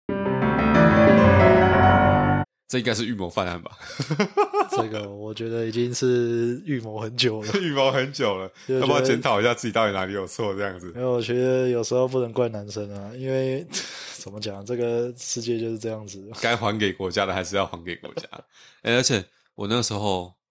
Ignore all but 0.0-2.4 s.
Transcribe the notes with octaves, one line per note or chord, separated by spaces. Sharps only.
G3
C3
D2
D2
E3 D5
A2
D5
G3
C5
A1
F#3 E5
F#2
F#5
G1
F#5
G1
D3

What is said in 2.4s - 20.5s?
这应该是预谋犯案吧？这个我觉得已经是预谋很久了， 预谋很久了。要不要检讨一下自己到底哪里有错？这样子，因为我觉得有时候不能怪男生啊，因为怎么讲，这个世界就是这样子，该还给国家的还是要还给国家。哎，而且我那个时候